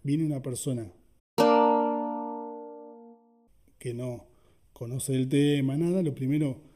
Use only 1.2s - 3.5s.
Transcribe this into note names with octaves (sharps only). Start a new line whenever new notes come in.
A#3 D4